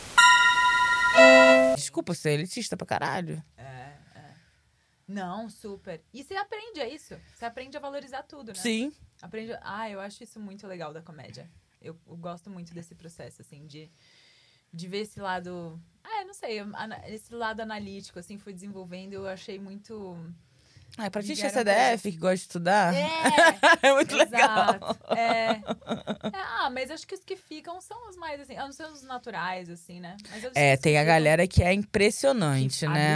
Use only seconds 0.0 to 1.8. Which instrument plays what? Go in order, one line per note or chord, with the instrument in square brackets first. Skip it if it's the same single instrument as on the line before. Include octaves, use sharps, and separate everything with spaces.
[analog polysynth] B5 F6 A#6
[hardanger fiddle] C4 E5